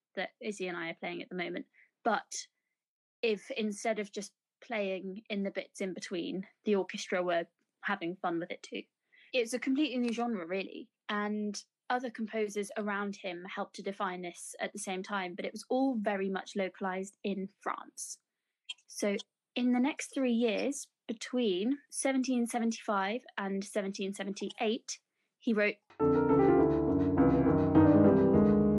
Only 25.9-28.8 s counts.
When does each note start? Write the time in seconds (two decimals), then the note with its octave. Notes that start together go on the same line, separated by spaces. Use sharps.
26.00 F2 D3 A4
26.15 A#4
26.29 C#2 C#3 E3 A4
26.39 G4
26.48 F4
26.58 D2 D3 E4
26.87 F#2 D3
27.17 C#2 C3 E3
27.46 F#2 D#3
27.75 G2 D#3 D#4
27.84 D4
27.94 G#3
28.03 C2 C3 E3 G3
28.33 D#2 D3 G#3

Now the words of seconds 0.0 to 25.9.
that Izzy and I are playing at the moment, but if instead of just playing in the bits in between, the orchestra were having fun with it too. It's a completely new genre, really, and other composers around him helped to define this at the same time, but it was all very much localized in France. So, in the next three years, between 1775 and 1778, he wrote